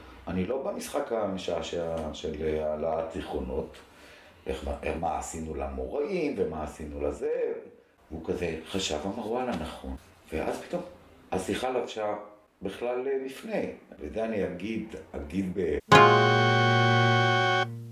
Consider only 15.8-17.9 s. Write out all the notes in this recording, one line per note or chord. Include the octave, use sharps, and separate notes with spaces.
A#2 G#3 F4 F#4 C#5 G5